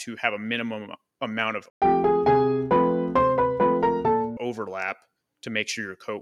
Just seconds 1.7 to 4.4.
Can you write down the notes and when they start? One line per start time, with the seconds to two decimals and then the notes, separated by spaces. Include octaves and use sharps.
1.82 F3 A3 C4 G4 G5
2.04 G#4 G#5
2.26 C3 G#4 G#5
2.71 F3 A3 C4 B4 B5
3.15 C3 C5 C6
3.38 B4 B5
3.60 F3 A3 C4 B4 B5
3.83 A#4 A#5
4.04 A#2 A4 A5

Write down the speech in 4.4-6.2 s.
overlap to make sure your coat